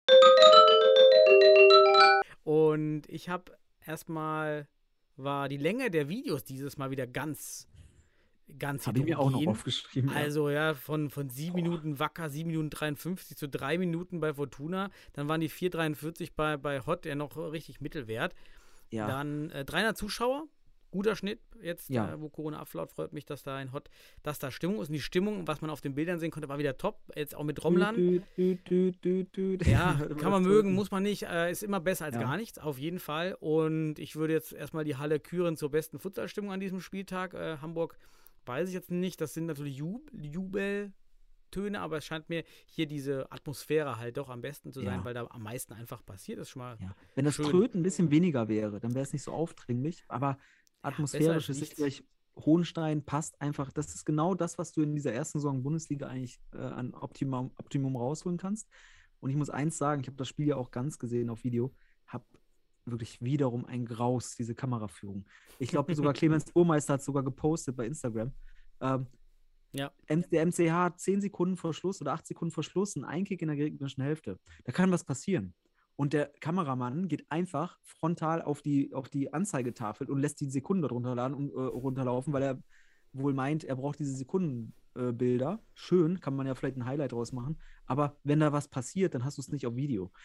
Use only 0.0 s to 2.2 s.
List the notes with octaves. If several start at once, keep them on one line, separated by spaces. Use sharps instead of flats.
C5
C5 D#6
D#5 D#6
A4 E6
A4
C5
C5
D#5
G4
D#5
G4
D#5 E6
G5
E6
G5 F#6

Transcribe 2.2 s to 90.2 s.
Und ich habe erstmal war die Länge der Videos dieses Mal wieder ganz, ganz Habe ich mir auch noch aufgeschrieben. Also ja, von, von 7 Minuten Wacker, 7 Minuten 53 zu 3 Minuten bei Fortuna. Dann waren die 4,43 bei, bei Hot ja noch richtig Mittelwert. ja. Dann äh, 300 Zuschauer, guter Schnitt. Jetzt, Ja. äh, wo Corona abflaut, freut mich, dass da ein Hot, dass da Stimmung ist. Und die Stimmung, was man auf den Bildern sehen konnte, war wieder top. Jetzt auch mit Romlan. Ja, kann man mögen, muss man nicht. Äh, ist immer besser als Ja. gar nichts, auf jeden Fall. Und ich würde jetzt erstmal die Halle küren zur besten Futsalstimmung an diesem Spieltag. Äh, Hamburg weiß ich jetzt nicht. Das sind natürlich Jub Jubeltöne, aber es scheint mir hier diese Atmosphäre halt doch am besten zu sein, Ja. weil da am meisten einfach passiert ist. Schon mal Ja. Wenn das Schön. Tröten ein bisschen weniger wäre, dann wäre es nicht so aufdringlich. Aber atmosphärisch besser als ist nichts. sicherlich Hohenstein passt einfach. Das ist genau das, was du in dieser ersten Saison Bundesliga eigentlich äh, an Optimum, Optimum rausholen kannst. Und ich muss eins sagen, ich habe das Spiel ja auch ganz gesehen auf Video, habe wirklich wiederum ein Graus, diese Kameraführung. Ich glaube, sogar Clemens Burmeister hat sogar gepostet bei Instagram. Ähm, Ja. Der MCH hat 10 Sekunden vor Schluss oder 8 Sekunden vor Schluss einen Einkick in der gegnerischen Hälfte. Da kann was passieren. Und der Kameramann geht einfach frontal auf die, auf die Anzeigetafel und lässt die Sekunden dort runterladen und, äh, runterlaufen, weil er wohl meint, er braucht diese Sekundenbilder. Äh. Schön, kann man ja vielleicht ein Highlight draus machen. Aber wenn da was passiert, dann hast du es nicht auf Video.